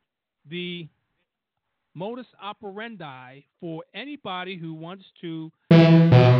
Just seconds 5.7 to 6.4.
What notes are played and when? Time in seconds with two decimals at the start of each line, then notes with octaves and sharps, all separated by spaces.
5.71 E3
6.12 B2